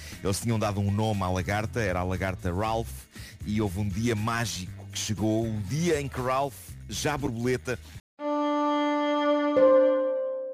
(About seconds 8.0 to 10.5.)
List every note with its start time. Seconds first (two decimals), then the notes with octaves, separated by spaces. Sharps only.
8.21 D4
9.57 C5